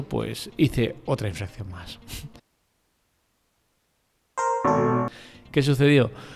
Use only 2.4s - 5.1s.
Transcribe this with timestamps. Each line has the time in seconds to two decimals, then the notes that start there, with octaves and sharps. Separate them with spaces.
4.38 A#4 C5
4.65 G#1 B2 A4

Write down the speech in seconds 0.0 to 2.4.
pues hice otra infracción más.